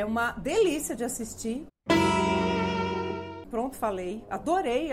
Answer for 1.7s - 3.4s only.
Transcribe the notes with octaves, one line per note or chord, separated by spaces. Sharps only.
C#2 F#2 G#3 E4 F#4 G4 A#4